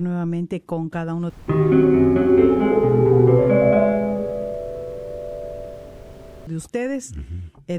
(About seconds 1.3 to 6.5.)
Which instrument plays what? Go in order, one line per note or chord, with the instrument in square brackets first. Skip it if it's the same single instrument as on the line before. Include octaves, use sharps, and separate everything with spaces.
[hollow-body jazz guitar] D#3 [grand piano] G4
[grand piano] F#4
[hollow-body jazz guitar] F#3 [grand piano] C4
[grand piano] C#4
[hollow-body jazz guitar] F#2
[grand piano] C#4
[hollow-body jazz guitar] F#3 [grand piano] C#4
[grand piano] F#4
G4
[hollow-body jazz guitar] C4 [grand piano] A4
[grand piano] G#4
[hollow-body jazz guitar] G#3 [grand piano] G#4
[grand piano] A4
[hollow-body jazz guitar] B2 [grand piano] G#4
[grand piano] G4
[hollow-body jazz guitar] B2
[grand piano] F#4
[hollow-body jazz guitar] C3 [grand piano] B4
[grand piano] C#5
[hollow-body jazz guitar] G#3 [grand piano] D5
[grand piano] E5
[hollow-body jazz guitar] G#3 [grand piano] E5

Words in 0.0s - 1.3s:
nuevamente con cada uno